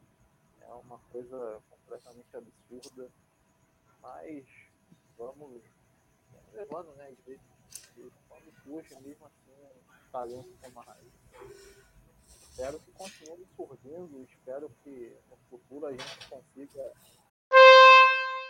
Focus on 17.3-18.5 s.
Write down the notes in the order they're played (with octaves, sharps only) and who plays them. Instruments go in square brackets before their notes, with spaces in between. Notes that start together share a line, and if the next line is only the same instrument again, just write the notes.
[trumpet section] C5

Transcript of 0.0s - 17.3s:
É uma coisa completamente absurda. Mas vamos levando, né? Às vezes, quando puxa, mesmo assim, um talento como a raiz. Espero que continue surgindo, espero que no futuro a gente consiga,